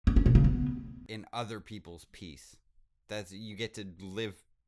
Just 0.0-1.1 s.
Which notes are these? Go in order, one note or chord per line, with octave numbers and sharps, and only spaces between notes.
B3
C#4
B2
C#3
B3